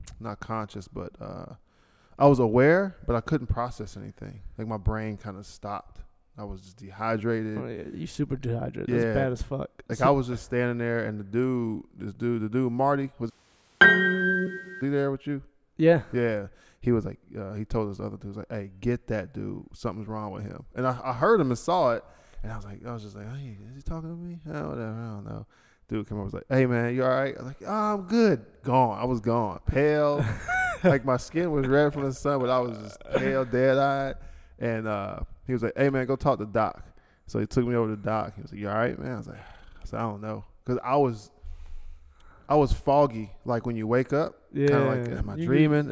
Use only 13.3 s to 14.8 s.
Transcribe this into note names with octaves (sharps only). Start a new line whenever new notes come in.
F#3 G6 A#6